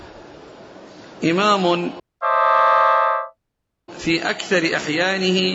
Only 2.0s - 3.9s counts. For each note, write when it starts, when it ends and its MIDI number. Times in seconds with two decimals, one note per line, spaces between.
2.23 3.26 72
2.23 3.26 73
2.23 3.26 75
2.23 3.26 76
2.23 3.26 81
2.23 3.26 86